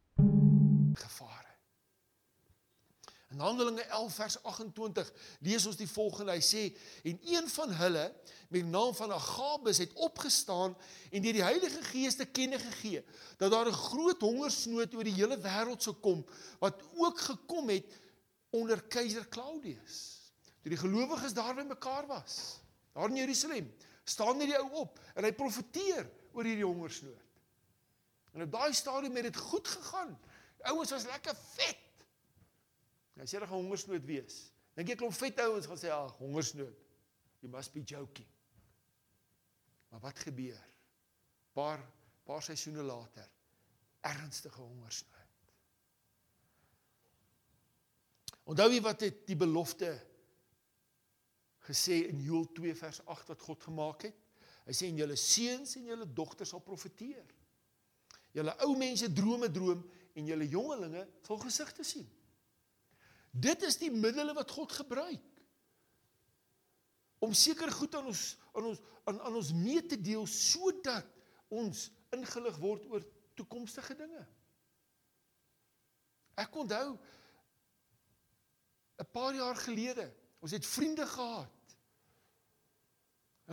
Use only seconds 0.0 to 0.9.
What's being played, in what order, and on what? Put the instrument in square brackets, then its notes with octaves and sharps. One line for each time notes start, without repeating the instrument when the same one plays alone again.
[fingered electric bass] D3 G3 G#3